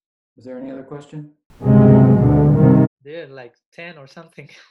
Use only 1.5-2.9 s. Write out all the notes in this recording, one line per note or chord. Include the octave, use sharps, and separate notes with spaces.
G1 C#2 C3 F#3 G#3
D2 B2 D3
G2 C3 D#3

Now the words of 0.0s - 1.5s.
Is there any other question?